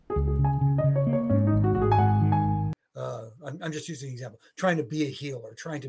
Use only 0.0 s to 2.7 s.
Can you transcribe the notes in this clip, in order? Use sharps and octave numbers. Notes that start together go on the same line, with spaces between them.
G#4
C#2
G#4
C#3
G#5
C#3
D#5
C#3
C#5
A#3
C#5
G#2 C#4
D#4
G#1
F#4
G#1 F#4
G#4
G#5
G#2 F#5
D#3
G#5
G#1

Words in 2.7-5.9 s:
Uh, I'm, I'm just using an example, trying to be a heel or trying to